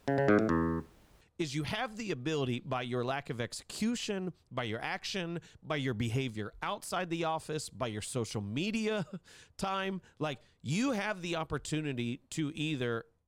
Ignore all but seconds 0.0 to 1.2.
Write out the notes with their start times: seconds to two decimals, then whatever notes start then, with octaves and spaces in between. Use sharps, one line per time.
0.08 C#3
0.18 C#3
0.28 G#2
0.39 A2
0.49 E2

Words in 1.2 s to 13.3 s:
is you have the ability by your lack of execution, by your action, by your behavior outside the office, by your social media time, like you have the opportunity to either